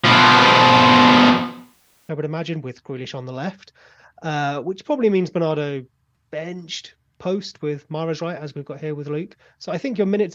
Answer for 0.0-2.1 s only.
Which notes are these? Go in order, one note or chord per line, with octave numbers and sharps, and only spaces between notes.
B2 F3